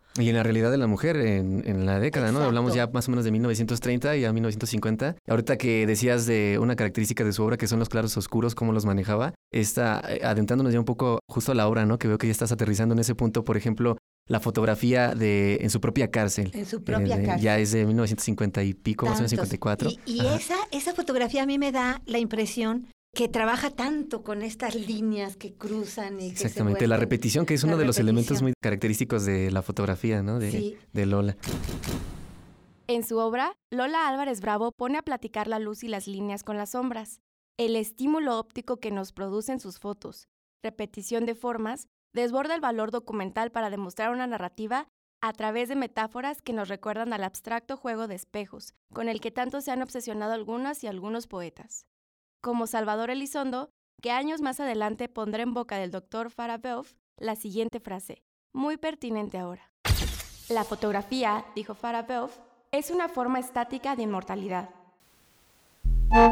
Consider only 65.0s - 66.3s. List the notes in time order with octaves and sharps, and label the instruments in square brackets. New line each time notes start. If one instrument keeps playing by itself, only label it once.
[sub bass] E1
[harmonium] A#3 A5